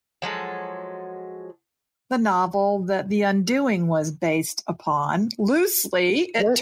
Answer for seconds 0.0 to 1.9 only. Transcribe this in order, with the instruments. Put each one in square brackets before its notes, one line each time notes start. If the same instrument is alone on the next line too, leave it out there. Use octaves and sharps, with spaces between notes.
[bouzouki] F3 F#3 G#3 A4